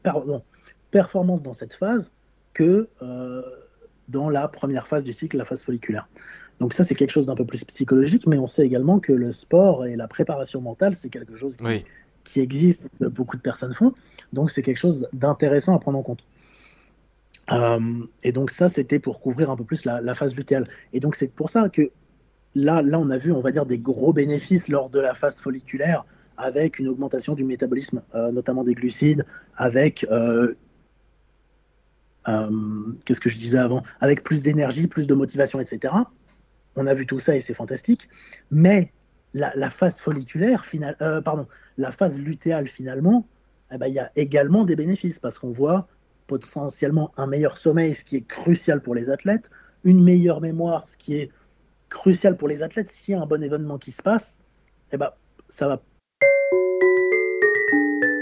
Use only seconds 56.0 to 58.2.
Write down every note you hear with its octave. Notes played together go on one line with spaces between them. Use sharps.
C#5 C7
F#4
F#4 B6
B6
A4 C7
G#4 A#6
B6
D4 A#6
B4 A6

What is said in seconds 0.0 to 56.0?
performance dans cette phase que euh, dans la première phase du cycle, la phase folliculaire. Donc ça, c'est quelque chose d'un peu plus psychologique, mais on sait également que le sport et la préparation mentale, c'est quelque chose qui, qui existe, que beaucoup de personnes font. Donc c'est quelque chose d'intéressant à prendre en compte. Euh, et donc ça, c'était pour couvrir un peu plus la, phase lutéale. Et donc c'est pour ça que là, là, on a vu, on va dire, des gros bénéfices lors de la phase folliculaire, avec une augmentation du métabolisme, euh, notamment des glucides, avec euh, qu'est-ce que je disais avant, avec plus d'énergie, plus de motivation, etc. On a vu tout ça et c'est fantastique. Mais la, phase folliculaire, pardon, la phase lutéale finalement, eh ben, il y a également des bénéfices parce qu'on voit potentiellement un meilleur sommeil, ce qui est crucial pour les athlètes, une meilleure mémoire, ce qui est crucial pour les athlètes. S'il y a un bon événement qui se passe, eh ben, ça va